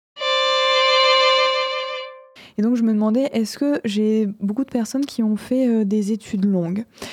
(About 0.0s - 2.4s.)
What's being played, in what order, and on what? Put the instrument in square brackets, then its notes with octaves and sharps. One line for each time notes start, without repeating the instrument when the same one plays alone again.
[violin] C5 D5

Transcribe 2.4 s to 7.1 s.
Et donc je me demandais est-ce que j'ai beaucoup de personnes qui ont fait des études longues?